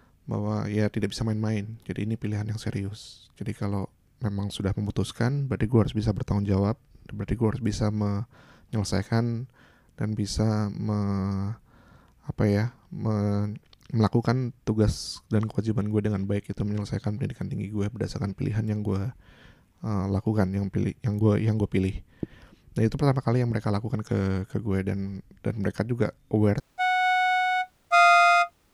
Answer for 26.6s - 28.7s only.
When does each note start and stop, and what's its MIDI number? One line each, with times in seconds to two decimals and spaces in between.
26.79 27.61 78
27.92 28.42 77
27.92 28.42 87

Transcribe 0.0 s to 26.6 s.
bahwa ya tidak bisa main-main. Jadi ini pilihan yang serius. Jadi kalau memang sudah memutuskan berarti gue harus bisa bertanggung jawab. Berarti gue harus bisa menyelesaikan dan bisa me, apa ya me, melakukan tugas dan kewajiban gue dengan baik itu menyelesaikan pendidikan tinggi gue berdasarkan pilihan yang gue uh, lakukan yang pilih yang gue yang gue pilih nah itu pertama kali yang mereka lakukan ke ke gue dan dan mereka juga aware